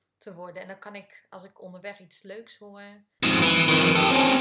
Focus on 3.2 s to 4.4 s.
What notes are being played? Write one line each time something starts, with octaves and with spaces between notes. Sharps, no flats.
F2 G#2
E3
F2 D#3
G4 A4
C4 C#4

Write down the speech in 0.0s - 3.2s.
te worden. En dan kan ik, als ik onderweg iets leuks hoor,